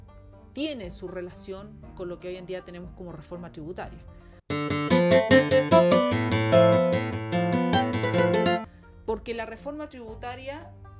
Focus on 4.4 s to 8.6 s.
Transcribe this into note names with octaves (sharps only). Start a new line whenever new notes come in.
D3
D3
F3 B3
A3 C4
D3 C4
D3 C4
F3 E4
B3 D5
A2
A2
F3 E5
B3
A2
A2
F3
B3
A2 G5
A2
B4
F3 B4
A3 A4
F4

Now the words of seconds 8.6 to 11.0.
Porque la reforma tributaria,